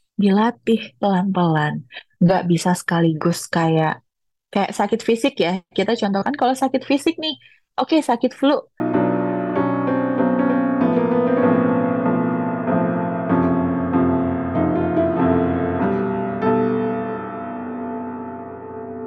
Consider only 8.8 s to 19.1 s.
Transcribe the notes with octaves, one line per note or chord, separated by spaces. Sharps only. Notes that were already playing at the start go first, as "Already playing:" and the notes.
Already playing: B1 B2 F#3 D#4 F4
B1 B2 F#3 D4
D4
B1 B2 F#3 C#4
C4
B1 B2 F#3 C4
C#4
C4
B1 A2 F3 B3
A#3
B3
C4
C#4
B1 A2 F3 C4
B1 A2 F3
B1 A2 F3 C4
F#1 F2 C3 F3 C#4
F#1 F2 C3 F3
F#1 F2 C3 F3 D#4
F4
E4
F#1 F2 C3 F3 A4
B1 B2 G3
B1 B2 G3 A4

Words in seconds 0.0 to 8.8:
Dilatih pelan-pelan. Nggak bisa sekaligus kayak kayak sakit fisik ya. Kita contohkan kalau sakit fisik nih, oke okay, sakit flu,